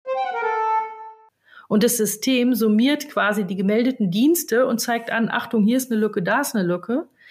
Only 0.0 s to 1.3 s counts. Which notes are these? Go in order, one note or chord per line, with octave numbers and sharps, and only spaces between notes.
C5
G5
F#5
A#4
A4